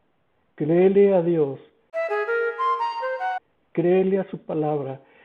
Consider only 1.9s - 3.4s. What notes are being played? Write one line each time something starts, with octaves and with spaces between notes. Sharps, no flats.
E5
G#4
A#4
C6
A#5
C5
F#5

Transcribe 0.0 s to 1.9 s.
Créele a Dios,